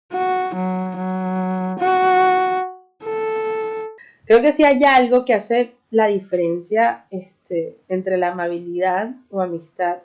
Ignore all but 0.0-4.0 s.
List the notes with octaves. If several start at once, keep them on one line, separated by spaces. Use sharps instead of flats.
F#4
F#3
F#3
F#4
A4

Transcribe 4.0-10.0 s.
Creo que si hay algo que hace la diferencia este, entre la amabilidad o amistad